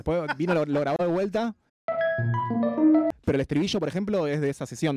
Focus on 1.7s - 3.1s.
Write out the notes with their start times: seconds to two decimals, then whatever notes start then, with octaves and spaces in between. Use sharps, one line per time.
1.88 E5
2.01 G#6
2.18 A#2
2.34 B5
2.50 A#3
2.63 D5
2.78 D#4
2.94 E5